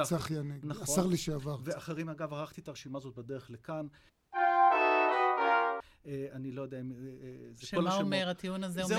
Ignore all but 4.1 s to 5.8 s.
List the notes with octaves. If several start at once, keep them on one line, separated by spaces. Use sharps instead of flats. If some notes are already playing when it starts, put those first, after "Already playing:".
F4 G5
D#4 F#4 A4 B4 E5
F#4 G4 B4 D#5
C#4 F4 G4 A#4